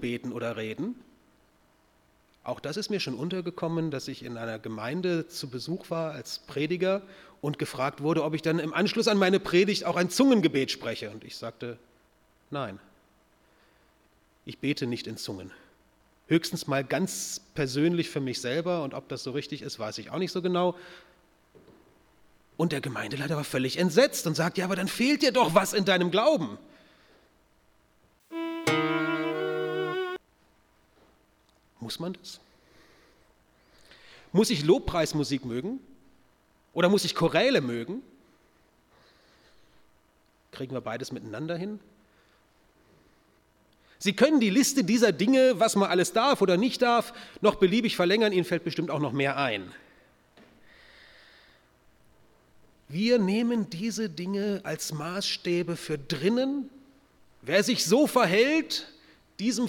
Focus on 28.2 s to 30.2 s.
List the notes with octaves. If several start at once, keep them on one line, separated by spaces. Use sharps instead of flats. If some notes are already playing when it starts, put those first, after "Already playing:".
E4
D#3 E4
F#4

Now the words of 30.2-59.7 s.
Muss man das? Muss ich Lobpreismusik mögen? Oder muss ich Choräle mögen? Kriegen wir beides miteinander hin? Sie können die Liste dieser Dinge, was man alles darf oder nicht darf, noch beliebig verlängern. Ihnen fällt bestimmt auch noch mehr ein. Wir nehmen diese Dinge als Maßstäbe für drinnen. Wer sich so verhält, diesem